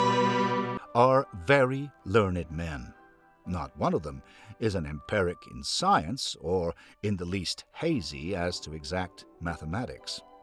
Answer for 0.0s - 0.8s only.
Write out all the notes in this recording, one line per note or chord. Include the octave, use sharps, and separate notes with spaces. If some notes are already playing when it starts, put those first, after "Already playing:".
Already playing: B2 G3 B4